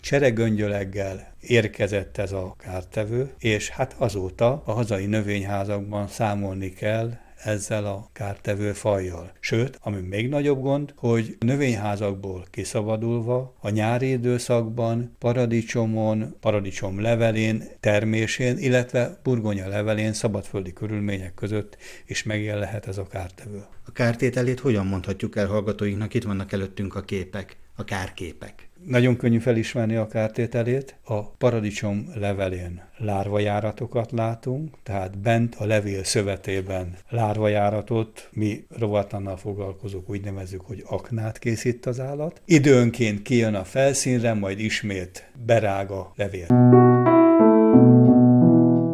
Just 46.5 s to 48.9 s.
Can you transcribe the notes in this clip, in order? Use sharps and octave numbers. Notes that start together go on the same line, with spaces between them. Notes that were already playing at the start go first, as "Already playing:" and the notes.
Already playing: B2
F#4
E4
A3
B2
B2
E3